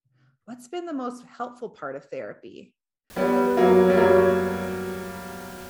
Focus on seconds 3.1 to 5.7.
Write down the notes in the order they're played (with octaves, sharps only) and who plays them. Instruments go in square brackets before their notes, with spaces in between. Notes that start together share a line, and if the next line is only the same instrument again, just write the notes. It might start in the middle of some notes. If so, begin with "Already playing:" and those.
[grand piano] G3 B3 [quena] C#5
[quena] B4
[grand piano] F#3 A#3
[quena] C#5
[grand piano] G3
F#3 A#3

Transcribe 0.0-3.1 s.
What's been the most helpful part of therapy?